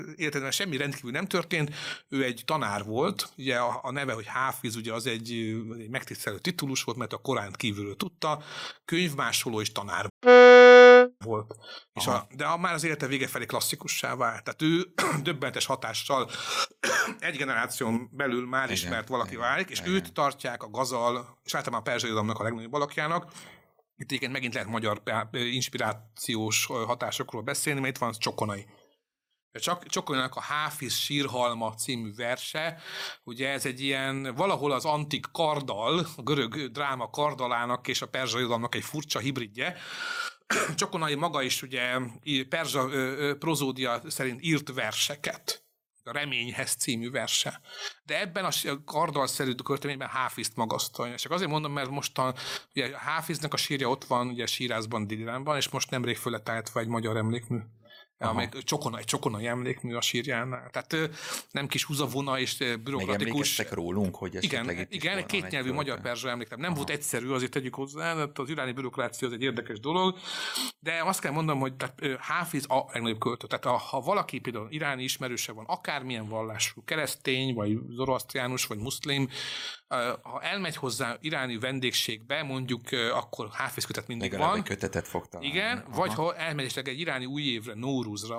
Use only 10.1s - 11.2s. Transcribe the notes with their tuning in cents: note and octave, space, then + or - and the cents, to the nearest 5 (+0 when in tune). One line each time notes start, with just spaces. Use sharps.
B3 +0